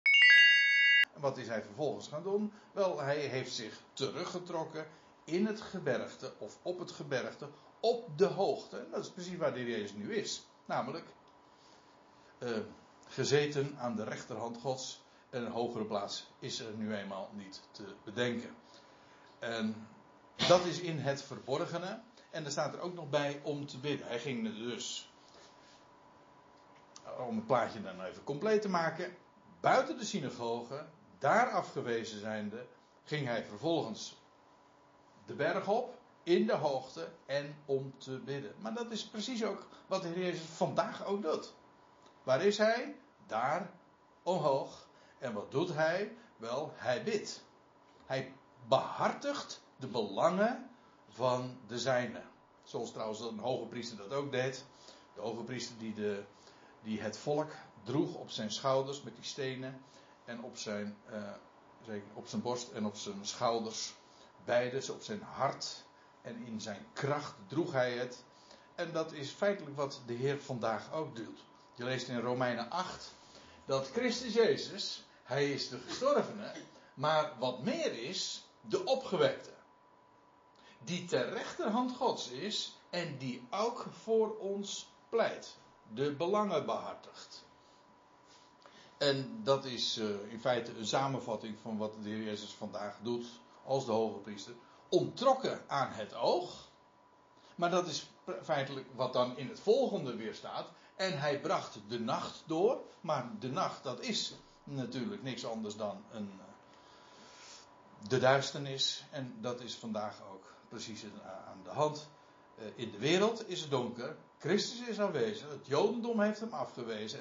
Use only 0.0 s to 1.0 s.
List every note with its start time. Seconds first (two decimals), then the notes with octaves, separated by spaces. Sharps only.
0.06 C#7
0.14 F7
0.22 B6
0.30 G#6
0.38 F7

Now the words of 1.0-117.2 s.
En wat is hij vervolgens gaan doen? Wel, hij heeft zich teruggetrokken in het gebergte of op het gebergte, op de hoogte. En dat is precies waar de Jezus nu is. Namelijk uh, gezeten aan de rechterhand Gods. En een hogere plaats is er nu eenmaal niet te bedenken. En dat is in het verborgene. En er staat er ook nog bij om te bidden. Hij ging dus, om het plaatje dan even compleet te maken, buiten de synagoge, daar afgewezen zijnde, ging hij vervolgens de berg op, in de hoogte en om te bidden. Maar dat is precies ook wat de Heer Jezus vandaag ook doet. Waar is hij? Daar omhoog. En wat doet hij? Wel, hij bidt. Hij behartigt de belangen van de zijne. Zoals trouwens een hoge priester dat ook deed. De hoge priester die, de, die het volk droeg op zijn schouders met die stenen. En op zijn, uh, op zijn borst en op zijn schouders. Beide, op zijn hart en in zijn kracht droeg hij het. En dat is feitelijk wat de Heer vandaag ook doet. Je leest in Romeinen 8 dat Christus Jezus, hij is de gestorvene, maar wat meer is, de opgewekte. Die ter rechterhand Gods is en die ook voor ons pleit. De belangen behartigt. En dat is uh, in feite een samenvatting van wat de Heer Jezus vandaag doet als de hoge priester. Ontrokken aan het oog. Maar dat is feitelijk wat dan in het volgende weer staat. En hij bracht de nacht door. Maar de nacht, dat is natuurlijk niks anders dan een, eh, de duisternis. En dat is vandaag ook precies aan de hand. Eh, in de wereld is het donker. Christus is aanwezig, het Jodendom heeft hem afgewezen.